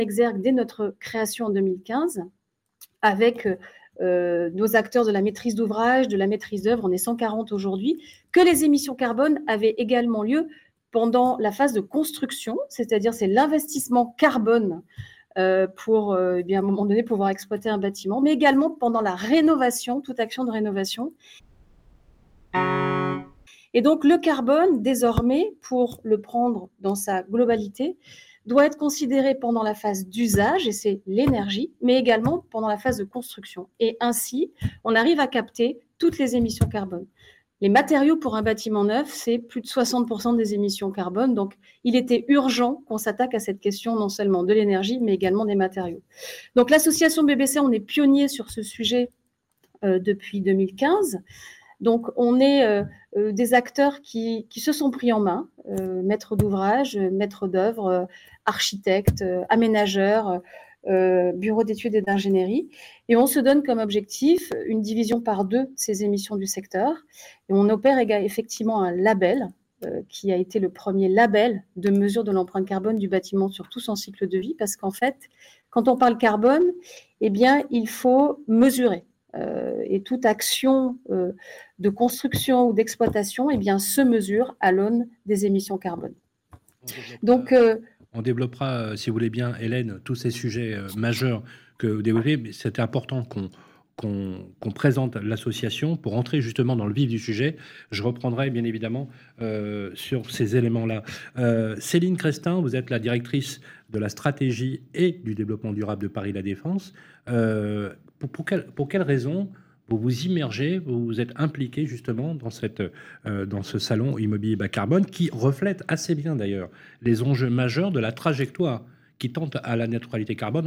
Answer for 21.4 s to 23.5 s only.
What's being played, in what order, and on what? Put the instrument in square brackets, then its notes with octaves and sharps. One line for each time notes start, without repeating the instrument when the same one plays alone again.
[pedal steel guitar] C#3 A#5 [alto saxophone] F#3